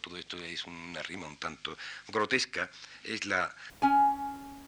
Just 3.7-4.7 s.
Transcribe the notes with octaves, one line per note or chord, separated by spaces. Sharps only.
C#4 G#5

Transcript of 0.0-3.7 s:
todo esto es una rima un tanto grotesca, es la,